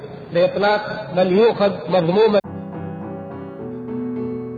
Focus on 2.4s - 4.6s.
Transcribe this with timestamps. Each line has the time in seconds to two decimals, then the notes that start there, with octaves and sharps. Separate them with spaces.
2.44 G2 E3 G3 C#4
2.72 G2 E3 G3 C#4
3.01 G2 E3 G3 C#4
3.30 G2 E3 G3 C#4
3.59 E2 B2 A3
3.88 E2 B2 A3
4.16 E2 B2 A3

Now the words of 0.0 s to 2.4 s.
بإطلاق بل يؤخذ مضموما